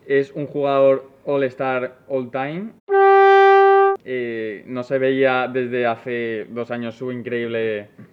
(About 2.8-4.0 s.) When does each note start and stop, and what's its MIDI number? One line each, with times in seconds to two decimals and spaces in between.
2.91 3.93 67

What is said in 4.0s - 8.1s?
eh, no se veía desde hace dos años su increíble,